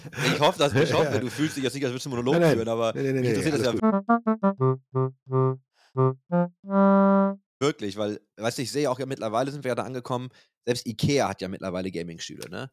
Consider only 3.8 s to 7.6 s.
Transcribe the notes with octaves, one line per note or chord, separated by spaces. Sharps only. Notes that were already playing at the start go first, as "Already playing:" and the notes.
A3
G3
A#3
A3
G3
C3
C3
C3
C3
F3
G3